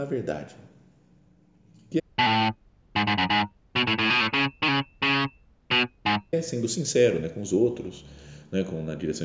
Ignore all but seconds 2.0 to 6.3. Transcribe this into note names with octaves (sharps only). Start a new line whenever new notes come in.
B2
A2
G#2
G#2
F#2
G#2
B2
A2
A2
B2
A2
C#3
D#3
C#3
C#3
B2
G#2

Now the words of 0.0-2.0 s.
verdade. Que